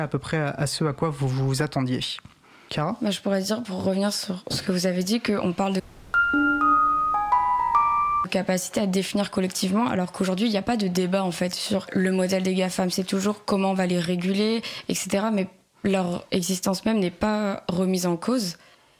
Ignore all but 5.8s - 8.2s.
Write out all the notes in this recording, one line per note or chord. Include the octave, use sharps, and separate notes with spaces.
F6
D4
D#6
G#5
B5
A#5
D6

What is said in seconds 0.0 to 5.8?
à peu près à, à ce à quoi vous vous attendiez. Bah, je pourrais dire, pour revenir sur ce que vous avez dit, qu'on parle de